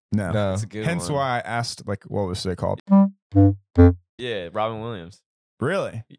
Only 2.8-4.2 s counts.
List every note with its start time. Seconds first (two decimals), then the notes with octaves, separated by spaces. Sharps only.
2.90 G3
3.34 G2
3.78 F2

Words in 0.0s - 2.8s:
No. No. It's a good Hence one. why I asked, like, what was it called?